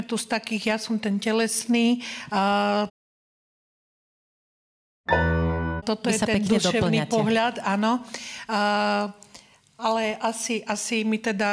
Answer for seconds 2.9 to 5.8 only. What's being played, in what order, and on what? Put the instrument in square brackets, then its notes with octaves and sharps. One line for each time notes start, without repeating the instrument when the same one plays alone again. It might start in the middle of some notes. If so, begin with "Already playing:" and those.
[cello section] E2 [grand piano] B4 A#5 A6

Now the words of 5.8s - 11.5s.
toto Vy je ten duševný doplňate. pohľad, áno. A, ale asi, asi mi teda